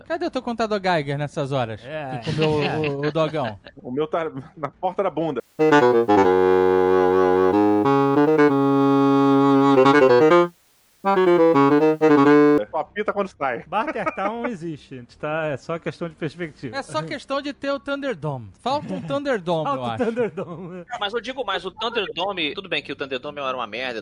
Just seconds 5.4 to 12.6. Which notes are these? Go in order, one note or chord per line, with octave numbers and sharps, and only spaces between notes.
D#3
D3
B2
A#2
G#2
G2
F#2
G#2
C#3
D3
D#3
D3
C#3
C3
C#3
D3
C3
B2
D#3
F3
G3
F#3
F3
E3
C#3
D3
D#3
D#3
D3
C#3
D3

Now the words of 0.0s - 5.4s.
Cadê o teu contador Geiger nessas horas? É. Que comeu o, o- o dogão. O meu tá na porta da bunda.